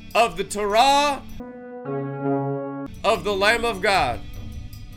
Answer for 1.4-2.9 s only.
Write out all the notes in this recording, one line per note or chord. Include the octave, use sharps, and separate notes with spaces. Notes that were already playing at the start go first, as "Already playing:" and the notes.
Already playing: B3
C#3 C#4
C#3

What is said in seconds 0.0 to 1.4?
of the Torah